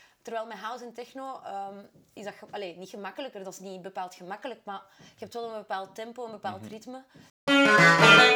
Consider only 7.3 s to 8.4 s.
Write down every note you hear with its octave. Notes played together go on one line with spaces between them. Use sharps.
C#4
G#3
E3
D#3 G3 A3
B3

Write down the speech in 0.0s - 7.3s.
Terwijl met house en techno ehm, is dat allee, niet gemakkelijker. Dat is niet bepaald gemakkelijk, maar je hebt wel een bepaald tempo, een bepaald ritme.